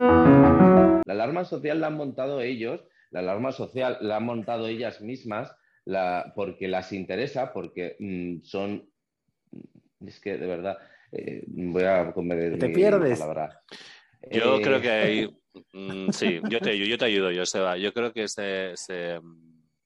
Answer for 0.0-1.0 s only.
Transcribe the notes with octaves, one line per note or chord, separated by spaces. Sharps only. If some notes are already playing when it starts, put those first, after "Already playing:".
Already playing: B3
E2
C#3
E2
F#3
E4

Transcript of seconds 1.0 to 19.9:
La alarma social la han montado ellos La alarma social la han montado ellas mismas la, porque las interesa, porque mm, son... Es que de verdad, eh, voy a comer Te pierdes. palabra. Yo Eh, creo que hay. mm, sí, yo te, yo te ayudo, Joseba. Yo creo que se. se-